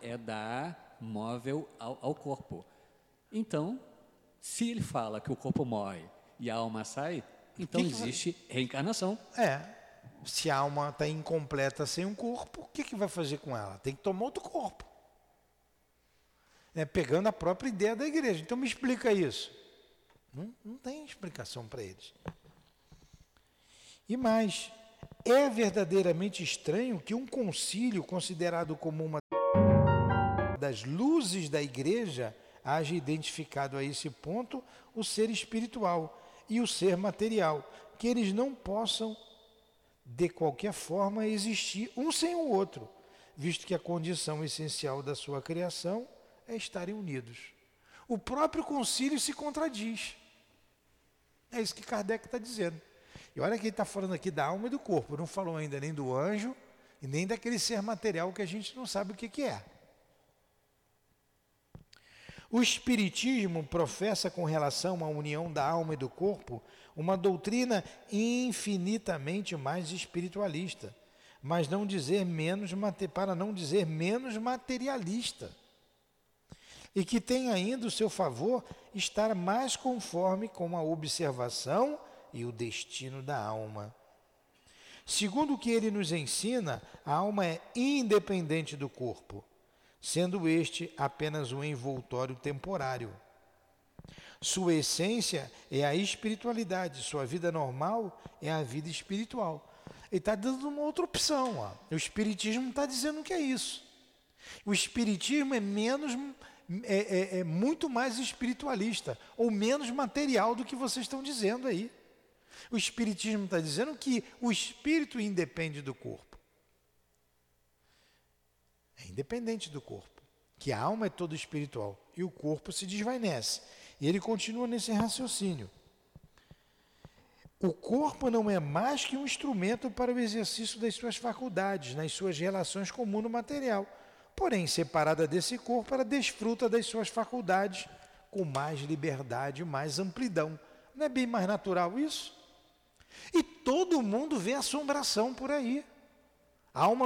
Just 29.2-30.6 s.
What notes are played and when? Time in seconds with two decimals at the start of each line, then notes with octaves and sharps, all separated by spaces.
29.32 F4 A#4 C#5
29.54 G2 F#3 G#3 A#3 C#4 F#4
29.67 D2 A#2
29.87 A#5 F6
30.09 G5 B5 F6
30.38 F4 C5 D5 G#5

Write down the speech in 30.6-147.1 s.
das luzes da igreja haja identificado a esse ponto o ser espiritual e o ser material, que eles não possam de qualquer forma existir um sem o outro, visto que a condição essencial da sua criação é estarem unidos. O próprio concílio se contradiz. É isso que Kardec está dizendo. E olha que ele está falando aqui da alma e do corpo, não falou ainda nem do anjo e nem daquele ser material que a gente não sabe o que, que é. O Espiritismo professa com relação à união da alma e do corpo uma doutrina infinitamente mais espiritualista, mas não dizer menos para não dizer menos materialista. E que tem ainda o seu favor estar mais conforme com a observação e o destino da alma. Segundo o que ele nos ensina, a alma é independente do corpo sendo este apenas um envoltório temporário. Sua essência é a espiritualidade, sua vida normal é a vida espiritual. Ele está dando uma outra opção. Ó. O Espiritismo está dizendo que é isso. O Espiritismo é menos, é, é, é muito mais espiritualista, ou menos material do que vocês estão dizendo aí. O Espiritismo está dizendo que o espírito independe do corpo. É independente do corpo. Que a alma é toda espiritual e o corpo se desvanece. E ele continua nesse raciocínio. O corpo não é mais que um instrumento para o exercício das suas faculdades, nas suas relações com o mundo material. Porém, separada desse corpo, ela desfruta das suas faculdades com mais liberdade, mais amplidão. Não é bem mais natural isso? E todo mundo vê assombração por aí. Alma